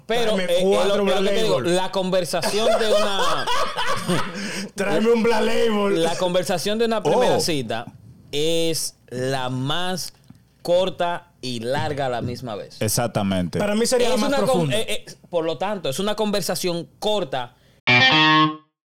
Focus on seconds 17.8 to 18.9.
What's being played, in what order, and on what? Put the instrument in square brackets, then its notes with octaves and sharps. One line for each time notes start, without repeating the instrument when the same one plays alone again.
[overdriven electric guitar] B2
C4
D#3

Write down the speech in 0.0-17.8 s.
Pero Dame eh, eh, cuatro lo- lo que te Black digo, Label. la conversación de una Tráeme un Black Label. la conversación de una primera Oh. cita es la más corta y larga a la misma vez. Exactamente. Para mí sería la Es más una con- profunda. eh, eh, por lo tanto, es una conversación corta,